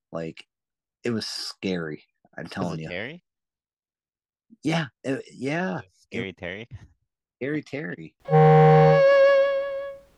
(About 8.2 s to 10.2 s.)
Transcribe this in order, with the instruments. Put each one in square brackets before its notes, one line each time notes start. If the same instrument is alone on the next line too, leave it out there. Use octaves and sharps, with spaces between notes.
[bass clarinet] D#3 [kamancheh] C#5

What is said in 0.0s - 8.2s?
Like it was scary. I'm telling you. Terry Yeah, it- yeah, scary Terry scary Terry.